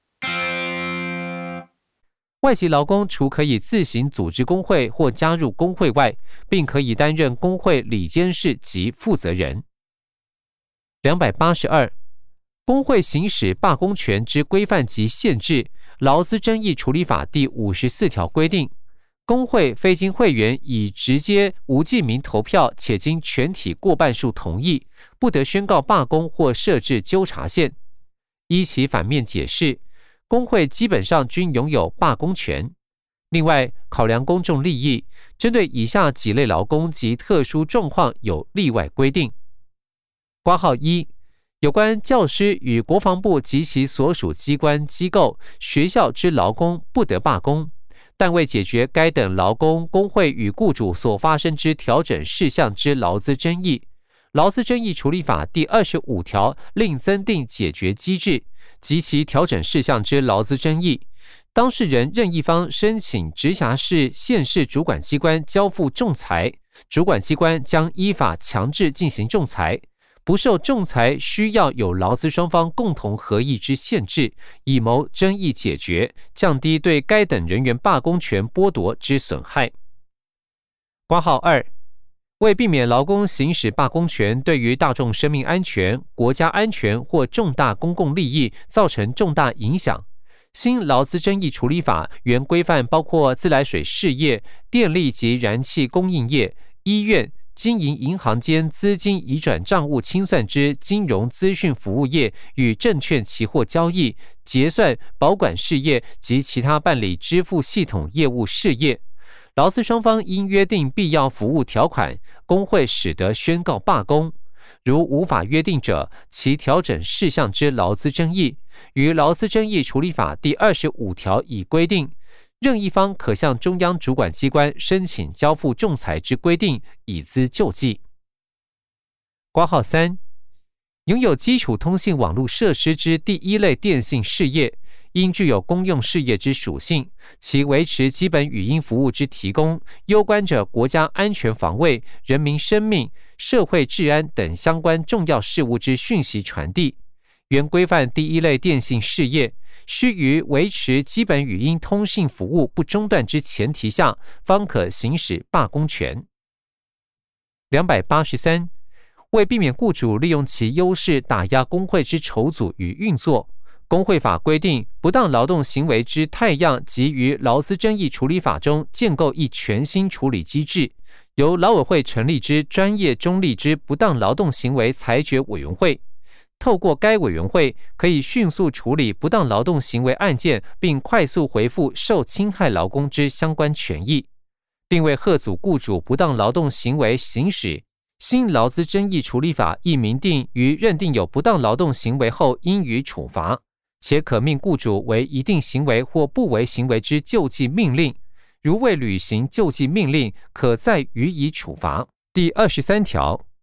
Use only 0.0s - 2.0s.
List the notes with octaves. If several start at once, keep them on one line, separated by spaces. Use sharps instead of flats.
F3 C4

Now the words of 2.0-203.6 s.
外籍劳工除可以自行组织工会或加入工会外，并可以担任工会理监事及负责人。两百八十二，工会行使罢工权之规范及限制，《劳资争议处理法》第五十四条规定，工会非经会员以直接无记名投票，且经全体过半数同意，不得宣告罢工或设置纠察线。依其反面解释。工会基本上均拥有罢工权。另外，考量公众利益，针对以下几类劳工及特殊状况有例外规定。挂号一，有关教师与国防部及其所属机关、机构、学校之劳工不得罢工，但为解决该等劳工工会与雇主所发生之调整事项之劳资争议。劳资争议处理法第二十五条另增订解决机制及其调整事项之劳资争议，当事人任一方申请直辖市、县市主管机关交付仲裁，主管机关将依法强制进行仲裁，不受仲裁需要有劳资双方共同合意之限制，以谋争议解决，降低对该等人员罢工权剥夺之损害。挂号二。为避免劳工行使罢工权对于大众生命安全、国家安全或重大公共利益造成重大影响，新劳资争议处理法原规范包括自来水事业、电力及燃气供应业、医院、经营银行间资金移转账务清算之金融资讯服务业与证券期货交易、结算、保管事业及其他办理支付系统业务事业。劳资双方应约定必要服务条款，工会使得宣告罢工。如无法约定者，其调整事项之劳资争议，于劳资争议处理法第二十五条已规定，任一方可向中央主管机关申请交付仲裁之规定，以资救济。挂号三，拥有基础通信网络设施之第一类电信事业。应具有公用事业之属性，其维持基本语音服务之提供，攸关着国家安全防卫、人民生命、社会治安等相关重要事务之讯息传递。原规范第一类电信事业，须于维持基本语音通信服务不中断之前提下，方可行使罢工权。两百八十三，为避免雇主利用其优势打压工会之筹组与运作。工会法规定，不当劳动行为之太阳及于劳资争议处理法中建构一全新处理机制，由劳委会成立之专业中立之不当劳动行为裁决委员会。透过该委员会，可以迅速处理不当劳动行为案件，并快速回复受侵害劳工之相关权益，并为贺阻雇主不当劳动行为行使。新劳资争议处理法亦明定，于认定有不当劳动行为后，应予处罚。且可命雇主为一定行为或不为行为之救济命令，如未履行救济命令，可再予以处罚。第二十三条，